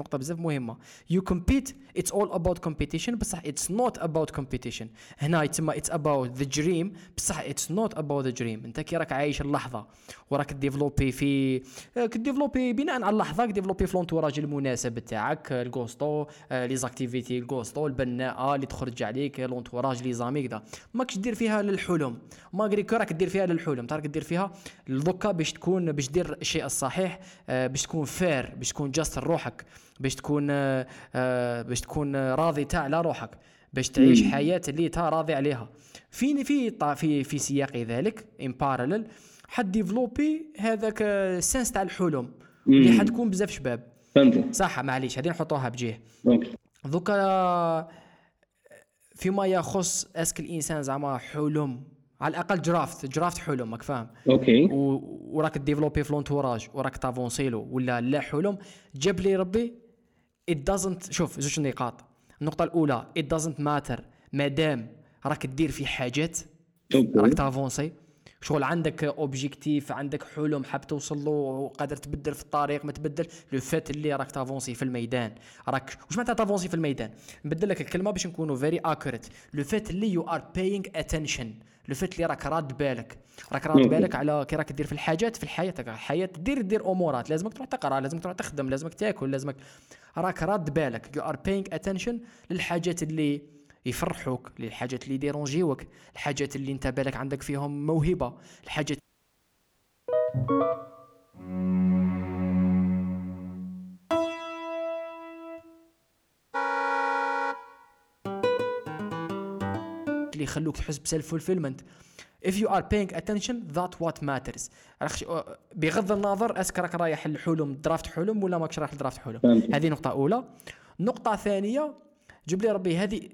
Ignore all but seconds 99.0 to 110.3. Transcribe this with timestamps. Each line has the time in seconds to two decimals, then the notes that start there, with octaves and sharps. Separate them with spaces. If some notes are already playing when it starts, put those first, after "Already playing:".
100.08 B4 D#5
100.34 C2 A2 C3
100.48 C#4 A#4 C#6
100.60 B4 E5 D6
101.35 F#2 F#3
104.11 E4
106.54 C#4 A#4 B4
108.25 G3
108.43 B4
108.59 B4
108.86 D#3
108.99 G#3
109.11 E3
109.29 G3
109.60 G2
109.74 E4
110.07 D4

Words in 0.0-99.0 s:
نقطة بزاف مهمة. you compete it's all about competition بصح it's not about competition هنا يتسمى it's about the dream بصح it's not about the dream انت كي راك عايش اللحظة وراك ديفلوبي في آه، كديفلوبي بناء على اللحظة كديفلوبي في لونتوراج المناسب تاعك الكوستو لي زاكتيفيتي الكوستو البناءة اللي تخرج عليك لونتوراج لي زامي كذا ماكش دير فيها للحلم. ما راك دير فيها للحلم. تراك دير فيها دوكا باش تكون باش دير الشيء الصحيح آه، باش تكون فير باش تكون جاست لروحك باش تكون آه، آه، باش تكون راضي تاع على روحك باش تعيش. حياة اللي تا راضي عليها. في في في في سياق ذلك ان بارالل حد ديفلوبي هذاك السنس تاع الحلم اللي. حتكون بزاف شباب. فهمت صح معليش هذه نحطوها بجيه. دوكا فيما يخص اسك الإنسان زعما حلم؟ على الأقل جرافت جرافت حلم راك فاهم؟ أوكي. و- وراك ديفلوبي في لونتوراج وراك تافونسيلو ولا لا حلم؟ جاب لي ربي it doesn't شوف زوج نقاط. النقطة الأولى it doesn't matter. مادام راك دير في حاجات راك t'avancer شغل عندك objectif عندك حلم حاب توصل له وقادر تبدل في الطريق ما تبدل le fait اللي راك t'avancer في الميدان. راك واش معناتها t'avancer في الميدان؟ نبدل لك الكلمة باش نكونوا very accurate le fait اللي you are paying attention le fait اللي راك راد بالك. راك راد. بالك على كي راك دير في الحاجات في حياتك الحياة دير دير أمورات. لازمك تروح تقرا لازمك تروح تخدم لازمك تاكل لازمك راك راد بالك. you are paying attention للحاجات اللي يفرحوك للحاجات اللي يdérangerوك الحاجات اللي انت بالك عندك فيهم موهبة الحاجات